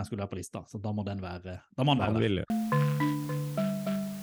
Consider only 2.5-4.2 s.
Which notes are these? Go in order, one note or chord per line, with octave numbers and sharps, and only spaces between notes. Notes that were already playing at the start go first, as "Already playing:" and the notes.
Already playing: A3
D3
D4
D3
G3
G3